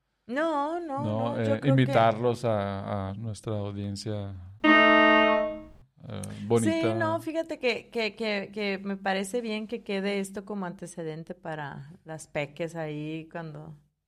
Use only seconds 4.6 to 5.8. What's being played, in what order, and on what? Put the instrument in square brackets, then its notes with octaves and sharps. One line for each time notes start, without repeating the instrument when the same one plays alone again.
[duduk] A3 [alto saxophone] D#4